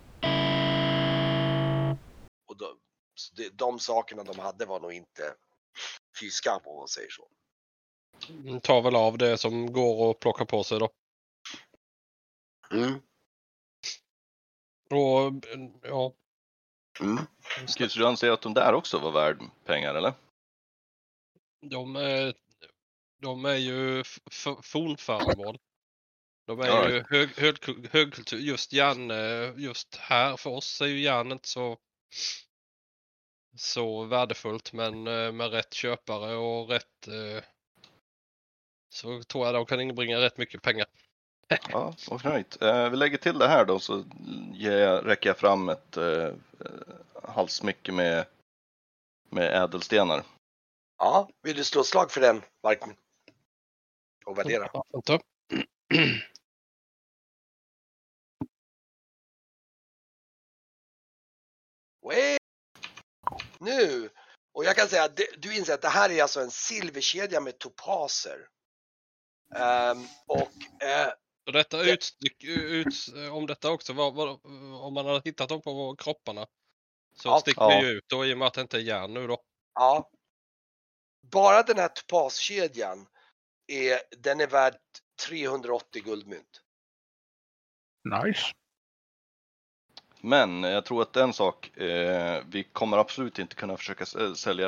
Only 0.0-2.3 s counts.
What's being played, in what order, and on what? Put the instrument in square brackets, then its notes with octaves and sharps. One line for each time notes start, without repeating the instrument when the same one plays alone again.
[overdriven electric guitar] C#3 E4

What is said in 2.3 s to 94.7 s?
Och de, så det, de sakerna de hade var nog inte tyska om man säger så. Mm, Tar väl av det som går att plocka på sig då. Mm. Och eh, ja. Mm. Skulle du anse att de där också var värd pengar eller? De är, de är ju fornföremål. De är Ja. ju hög, hög, högkultur. Just järn, eh, just här för oss är ju järn inte så, så värdefullt men eh, med rätt köpare och rätt eh, så tror jag de kan inbringa rätt mycket pengar. Ja, vad eh, Vi lägger till det här då så ger jag, räcker jag fram ett eh, halssmycke med, med ädelstenar. Ja, vill du slå ett slag för den, Varkmin? Och värdera. Ja, vänta. Way! Nu! Och jag kan säga att du inser att det här är alltså en silverkedja med topaser. Ehm, och eh, Och detta utstyck, ut, om detta också, var, var, om man hade hittat dem på kropparna så Ja. sticker Ja. det ju ut då i och med att det inte är järn nu då. ja. Bara den här topaskedjan är, den är värd 380 guldmynt. Nice. Men jag tror att en sak, eh, vi kommer absolut inte kunna försöka s- sälja